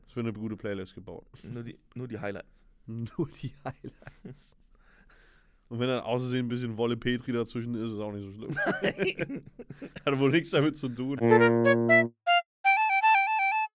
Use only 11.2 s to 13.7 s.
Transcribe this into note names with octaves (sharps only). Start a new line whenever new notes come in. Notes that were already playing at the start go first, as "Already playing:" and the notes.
Already playing: A#2
A4
A#4
C#5
E5
F5
G5
A5
G5
A5
G5
A5
G5
A5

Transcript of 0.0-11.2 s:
es wird eine gute Playlist gebaut. Nur die, nur die Highlights. Nur die Highlights. Und wenn dann außerdem ein bisschen Wolle Petri dazwischen ist, ist es auch nicht so schlimm. Hat wohl nichts damit zu tun.